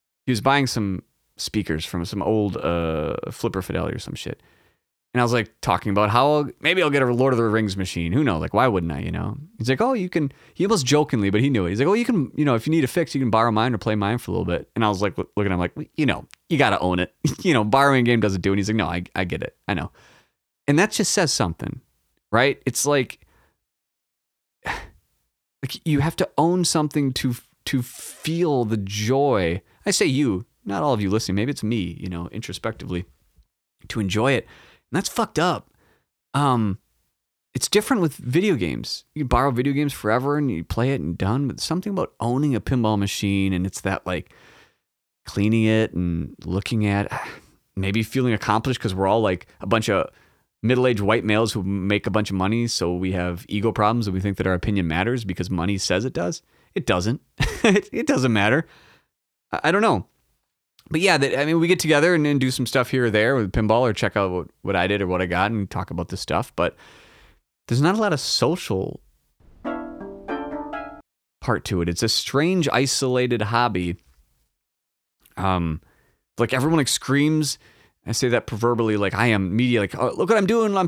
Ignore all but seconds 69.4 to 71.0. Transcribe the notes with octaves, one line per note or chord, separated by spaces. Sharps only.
B3 D4 E4 C#5 E5 F5
G3
C#4 D4 F4 A4 D5 G5
D4 D#4
E5 F5 G#5